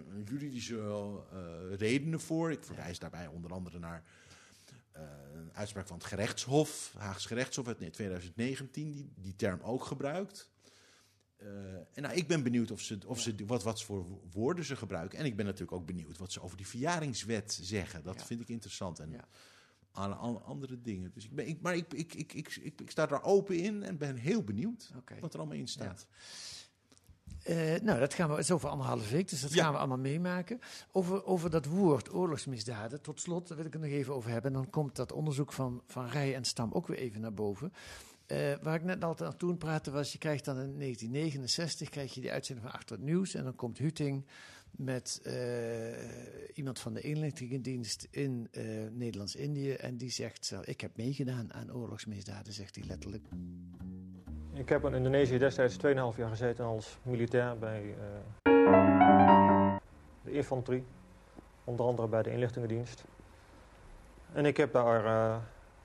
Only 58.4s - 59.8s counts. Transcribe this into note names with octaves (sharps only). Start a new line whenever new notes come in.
C#4 A#4
G2
E5
C#4
F#5
G2
G5
G2 A#5
G2